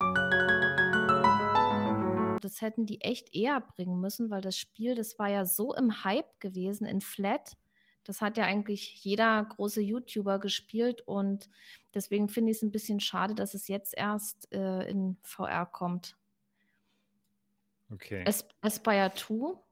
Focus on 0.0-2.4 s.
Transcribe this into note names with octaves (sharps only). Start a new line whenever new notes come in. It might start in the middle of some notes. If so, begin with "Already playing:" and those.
F#2 D6
C#3 F#6
F#3 G#6
F#6
A3 G#6
C#3 G#6
F#3 G#6
A3 F#6
C#3 E6
G#2 B5
G#3
B3 A5
G#2
A2
F#3
A3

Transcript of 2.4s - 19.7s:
das hätten die echt eher bringen müssen, weil das Spiel, das war ja so im Hype gewesen in Flat das hat ja eigentlich jeder große YouTuber gespielt und deswegen finde ich es ein bisschen schade, dass es jetzt erst äh, in VR kommt. Okay. Es Aspire 2,